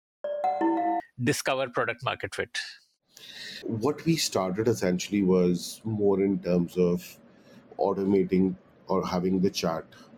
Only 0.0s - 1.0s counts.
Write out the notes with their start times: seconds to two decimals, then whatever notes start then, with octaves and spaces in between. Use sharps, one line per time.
0.24 D5
0.44 F#5
0.61 E4
0.77 F5